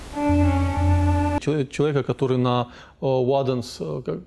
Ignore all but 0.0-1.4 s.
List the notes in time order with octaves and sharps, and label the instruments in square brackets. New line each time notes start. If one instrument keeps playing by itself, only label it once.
[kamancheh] D4
[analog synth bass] F2
[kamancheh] C#4
[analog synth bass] F2 [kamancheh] D4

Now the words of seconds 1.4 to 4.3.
чело- человека, который на Wadens, э,